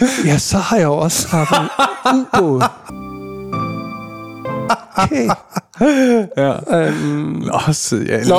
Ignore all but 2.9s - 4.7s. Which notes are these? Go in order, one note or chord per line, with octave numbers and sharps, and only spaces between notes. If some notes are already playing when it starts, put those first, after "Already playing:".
Already playing: C2 C3 G3 D4 D6
A2 E3 C4 E4 D6
C3 E3 A3 C5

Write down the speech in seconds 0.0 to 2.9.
Ja, så har jeg jo også haft en ubåd.